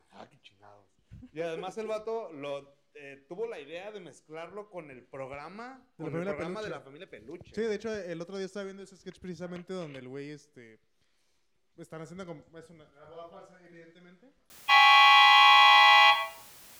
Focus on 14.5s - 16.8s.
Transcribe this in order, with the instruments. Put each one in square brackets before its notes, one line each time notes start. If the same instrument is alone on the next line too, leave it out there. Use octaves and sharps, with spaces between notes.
[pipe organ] E5 G5 G#5 A#5 C6 C#6